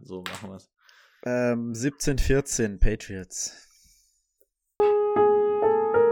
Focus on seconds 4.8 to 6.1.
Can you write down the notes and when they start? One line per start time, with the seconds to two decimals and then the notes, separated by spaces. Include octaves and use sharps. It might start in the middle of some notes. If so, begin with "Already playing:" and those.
Already playing: G#4
5.16 G#4
5.62 A4
5.94 A#4